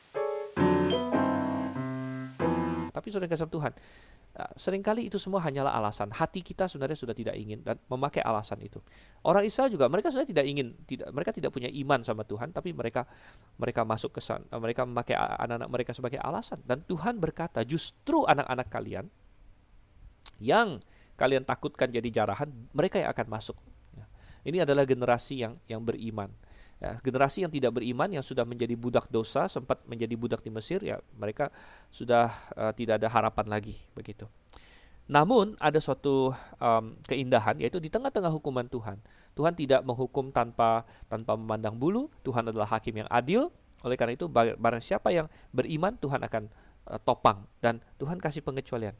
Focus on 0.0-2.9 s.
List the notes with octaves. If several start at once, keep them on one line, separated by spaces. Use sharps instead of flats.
G#4 A4 C#5 D5
F2 D3 F#3 D4
B3 E5 G7
G#1 G2 C4 D#4 E4 G#5
C3
F2 E3 B3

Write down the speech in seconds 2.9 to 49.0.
Tapi sudah kasih Tuhan, uh, sering kali itu semua hanyalah alasan. Hati kita sebenarnya sudah tidak ingin dan memakai alasan itu. Orang Israel juga mereka sudah tidak ingin, tidak mereka tidak punya iman sama Tuhan, tapi mereka mereka masuk ke sana, mereka memakai anak-anak mereka sebagai alasan. Dan Tuhan berkata, justru anak-anak kalian yang kalian takutkan jadi jarahan, mereka yang akan masuk ini adalah generasi yang yang beriman. Ya, generasi yang tidak beriman yang sudah menjadi budak dosa, sempat menjadi budak di Mesir, ya mereka sudah uh, tidak ada harapan lagi begitu. Namun ada suatu um, keindahan yaitu di tengah-tengah hukuman Tuhan. Tuhan tidak menghukum tanpa tanpa memandang bulu. Tuhan adalah hakim yang adil. Oleh karena itu barang siapa yang beriman Tuhan akan uh, topang dan Tuhan kasih pengecualian.